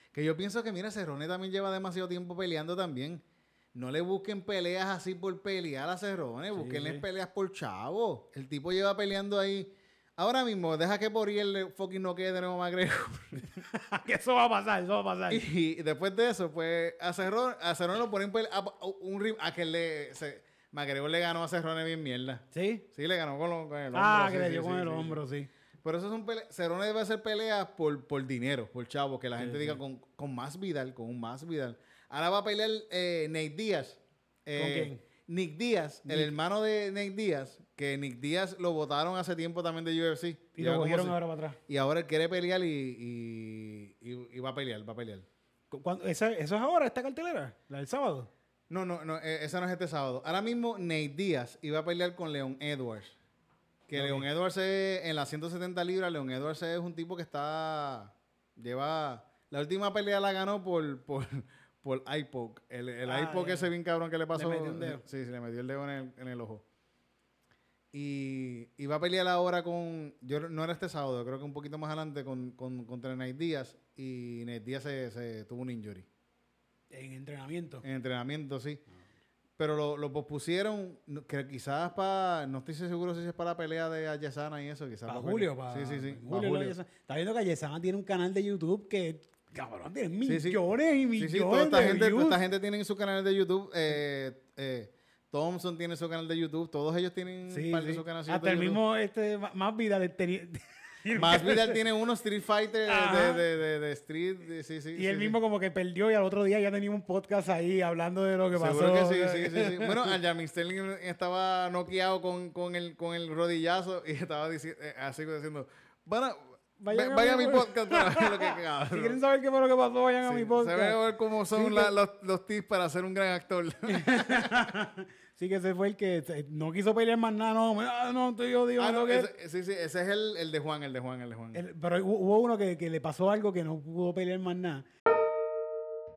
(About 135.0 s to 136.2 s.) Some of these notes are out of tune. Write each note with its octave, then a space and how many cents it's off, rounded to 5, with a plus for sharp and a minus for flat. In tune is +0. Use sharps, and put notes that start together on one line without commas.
A#4 -40 D#5 +5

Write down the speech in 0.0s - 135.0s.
Que yo pienso que, mira, Cerrone también lleva demasiado tiempo peleando también. No le busquen peleas así por pelear a Cerrone, sí. peleas por chavo. El tipo lleva peleando ahí. Ahora mismo, deja que por ahí el fucking no quede de nuevo McGregor. que eso va a pasar, eso va a pasar. y después de eso, pues, a Cerrone, a Cerrone lo ponen pele- a, a- un a que le. Se, McGregor le ganó a Cerrone bien mierda. ¿Sí? Sí, le ganó con, lo- con el hombro. Ah, sí, que le dio sí, con el sí, hombro, sí. Pero eso son peleas. Cerrone debe hacer peleas por, por dinero, por chavo, que la gente diga con, con más Vidal, con un más Vidal. Ahora va a pelear eh, Nate Díaz. Eh, ¿Con quién? Nick Díaz, el Nick. hermano de Nate Díaz, que Nick Díaz lo votaron hace tiempo también de UFC. Y lo cogieron ahora para atrás. Y ahora él quiere pelear y, y, y- y va a pelear, va a pelear. ¿Cu- cuándo- esa- ¿Eso es ahora, esta cartelera? ¿La del sábado? No, no, no, eh, esa no es este sábado. Ahora mismo Nate Díaz iba a pelear con Leon Edwards. Que Ok. Leon Edwards es, en las 170 libras, Leon Edwards es un tipo que está, lleva La última pelea la ganó por, por, por iPoke. El, el Ah, iPoke ya. ese bien cabrón que le pasó. metió un dedo. Sí, sí, le metió el dedo en el, en el ojo. Y iba a pelear ahora con. Yo no era este sábado, creo que un poquito más adelante con, con, contra Nate Díaz. Y Nate Díaz se, se tuvo un injury. En entrenamiento. En entrenamiento, sí. Pero lo, lo pospusieron, que quizás para. No estoy seguro si es para la pelea de Ayesana y eso. Quizás Para pa' Julio, para Sí, sí, sí. Julio, Julio. Está viendo que Ayesana tiene un canal de YouTube que, cabrón, tiene Sí, sí. millones y Sí, millones sí, toda esta de gente, toda views. esta gente tiene su canal de YouTube. Eh, eh, Thompson tiene su canal de YouTube. Todos ellos tienen Sí, parte de sí. su canal Hasta el mismo, este, más vida de tenía- Más Vidal tiene uno Street Fighter de, de, de, de Street. de- sí, sí, Y sí, él sí. mismo como que perdió y al otro día ya tenía un podcast ahí hablando de lo que Seguro pasó. que sí, sí, sí, sí. Bueno, Jamin Sterling estaba noqueado con, con, el, con el rodillazo y estaba dici- eh, así diciendo, bueno, Vayan vayan, a vaya a mi mi pod- podcast para ver lo que cabrón. Si quieren saber qué fue lo que pasó, vayan a Sí, mi Se podcast. ve a ver cómo son Sí, la- los, los tips para ser un gran actor. Sí, que ese fue el que se- no quiso pelear más nada. No, ah, no, estoy odio. Ah, no, que... ese- sí, sí, ese es el, el de Juan, el de Juan, el de Juan. El- pero hu- hubo uno que, que le pasó algo que no pudo pelear más nada.